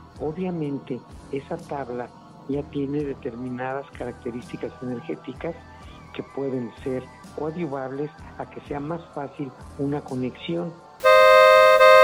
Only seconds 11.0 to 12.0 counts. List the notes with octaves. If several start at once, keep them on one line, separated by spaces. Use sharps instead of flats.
C5 D#5
C5 D#5